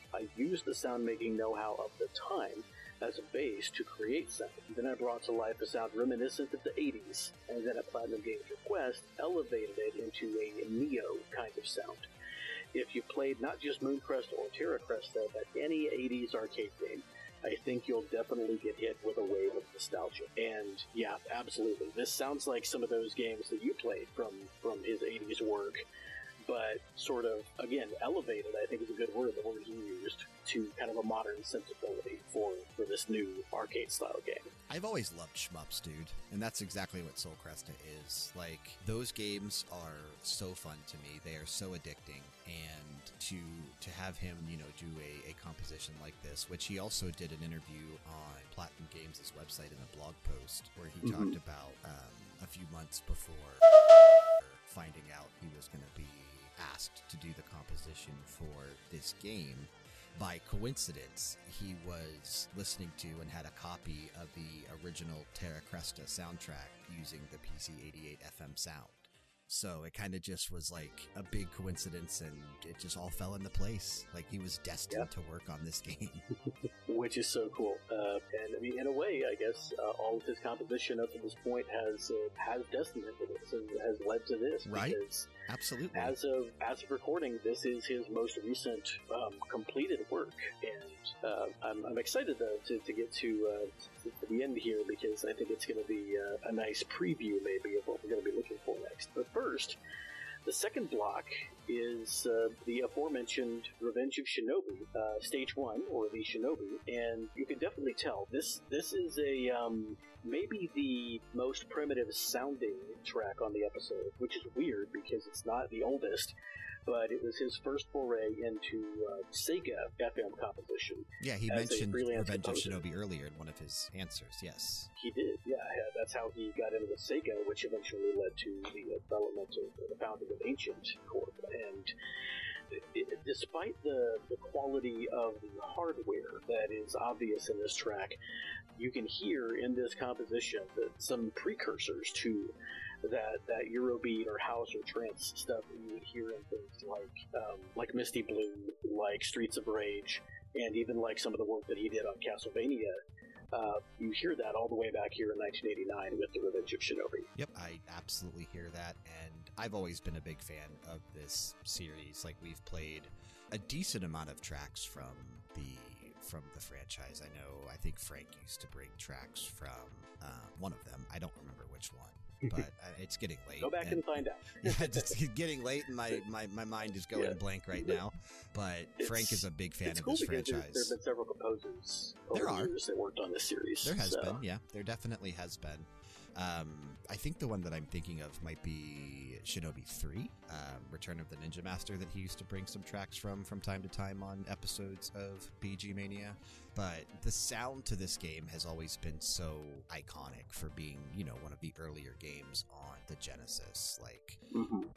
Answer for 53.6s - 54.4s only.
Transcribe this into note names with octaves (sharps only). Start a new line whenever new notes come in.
E5
D#5
E5